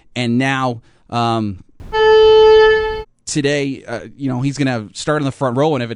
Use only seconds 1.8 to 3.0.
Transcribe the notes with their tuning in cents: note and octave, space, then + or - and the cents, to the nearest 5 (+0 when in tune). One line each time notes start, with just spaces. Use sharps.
A4 -20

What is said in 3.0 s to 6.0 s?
today, uh, you know, he's going to start in the front row and have a